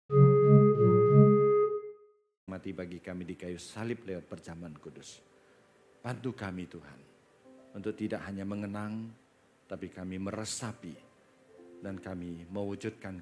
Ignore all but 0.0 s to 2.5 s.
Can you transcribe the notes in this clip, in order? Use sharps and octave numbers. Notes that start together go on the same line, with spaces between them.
C#3 F#3 G#4
C#3 G#3
A#2 F#3 G#4
C#3 G#3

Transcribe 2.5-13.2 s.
mati bagi kami di kayu salib lewat perjamuan kudus. Bantu kami Tuhan untuk tidak hanya mengenang, tapi kami meresapi dan kami mewujudkan